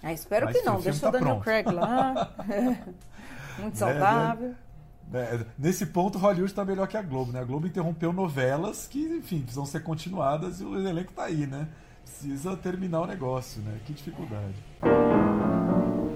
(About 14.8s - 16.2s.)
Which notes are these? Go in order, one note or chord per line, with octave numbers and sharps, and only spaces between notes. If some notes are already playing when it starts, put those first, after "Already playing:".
E2 B2 G3 A#3 D4
G#1 G#2 E3 G#3
A2 F3 A3 C#4
A#2 F#3 A3 D4
D#3